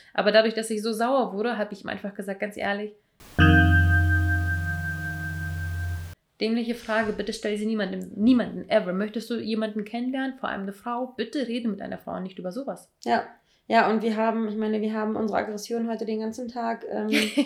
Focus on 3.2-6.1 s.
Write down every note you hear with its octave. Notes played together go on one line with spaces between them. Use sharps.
F2 D#3 G6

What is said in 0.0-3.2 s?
Aber dadurch, dass ich so sauer wurde, habe ich ihm einfach gesagt, ganz ehrlich,